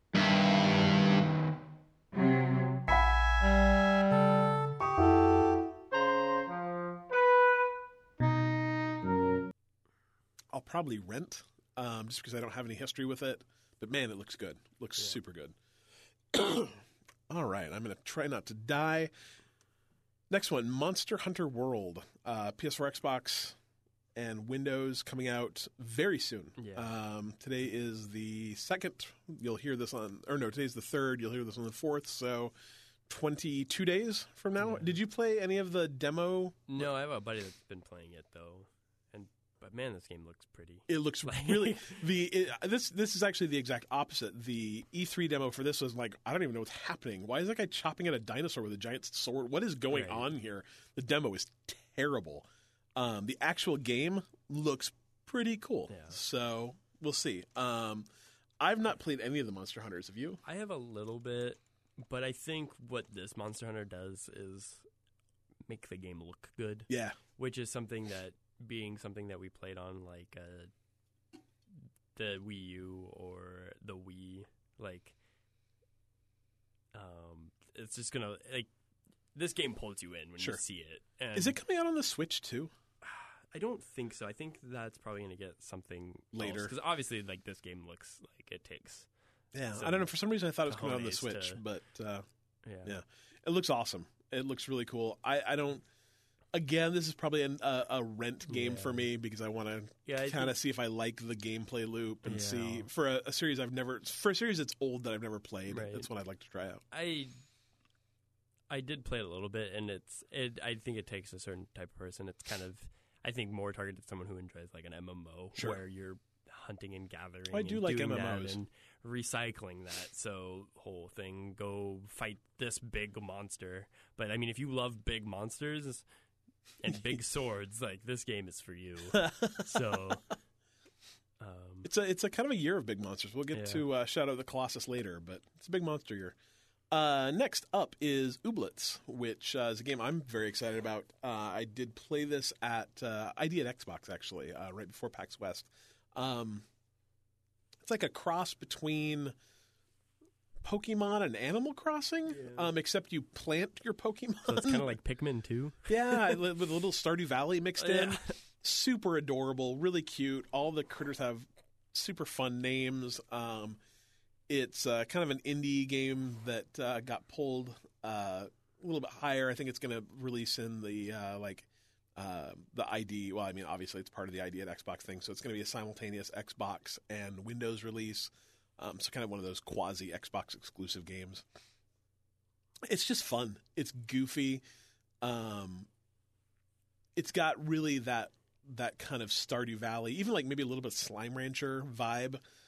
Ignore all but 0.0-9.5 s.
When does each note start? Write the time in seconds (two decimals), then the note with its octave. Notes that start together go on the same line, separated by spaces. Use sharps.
0.15 G2 D#3 B3 E5
2.15 C3 F#3
2.88 A#1 E5 F#5 G#5 B5 B6
3.42 G3
4.11 C#3 A4
4.80 G4 C#6 D#6
4.97 F2 E4 F#4 A4
5.93 C#3 C5 A#5 C6
6.49 F3
7.12 B4
8.20 B2 D#4
9.03 F#2 F#3 A#4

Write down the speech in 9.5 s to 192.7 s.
I'll probably rent um, just because I don't have any history with it. But man, it looks good. Looks super good. All right, I'm going to try not to die. Next one, Monster Hunter World, uh, PS4, Xbox, and Windows coming out very soon. Yeah. Um, today is the second. You'll hear this on, or no, today's the third. You'll hear this on the fourth. So, 22 days from now. Did you play any of the demo? No, I have a buddy that's been playing it though, and but man, this game looks pretty. It looks really the it, this this is actually the exact opposite. The E3 demo for this was like I don't even know what's happening. Why is that guy chopping at a dinosaur with a giant sword? What is going Right. on here? The demo is terrible. Um, the actual game looks pretty cool. Yeah. So we'll see. Um, I've not played any of the Monster Hunters. Have you? I have a little bit, but I think what this Monster Hunter does is make the game look good, Yeah. which is something that being something that we played on like uh, the Wii U or the Wii, like um, it's just gonna like this game pulls you in when Sure. you see it. And Is it coming out on the Switch too? I don't think so. I think that's probably going to get something Later. because obviously, like this game looks like it takes. Yeah. Some I don't know. For some reason, I thought it was coming out on the cojones Switch, to- but. Uh, Yeah, Yeah, it looks awesome. It looks really cool. I, I don't. Again, this is probably an, a, a rent game for me because I want to Yeah, I kind of think- see if I like the gameplay loop and Yeah. see for a, a series I've never for a series that's old that I've never played. Right. That's what I'd like to try out. I I did play it a little bit, and it's it. I think it takes a certain type of person. It's kind of I think more targeted to someone who enjoys like an MMO Sure. where you're hunting and gathering. I do and like MMOs. and recycling that. So whole thing, go fight this big monster. But I mean, if you love big monsters and big swords, like this game is for you. so um, It's a it's a kind of a year of big monsters. We'll get Yeah. to uh, Shadow of the Colossus later, but it's a big monster year. Uh, next up is Ooblets, which uh, is a game I'm very excited about. Uh, I did play this at uh, ID at Xbox actually, uh, right before PAX West. Um, it's like a cross between Pokemon and Animal Crossing, um, except you plant your Pokemon. so it's kind of like Pikmin too. Yeah, with a little Stardew Valley mixed in. Yeah. Super adorable, really cute. All the critters have super fun names. Um, it's uh, kind of an indie game that uh, got pulled uh, a little bit higher. I think it's going to release in the uh, like uh, the ID. Well, I mean, obviously it's part of the ID at Xbox thing, so it's going to be a simultaneous Xbox and Windows release. Um, so kind of one of those quasi Xbox exclusive games. It's just fun. It's goofy. Um, it's got really that that kind of Stardew Valley, even like maybe a little bit of Slime Rancher vibe.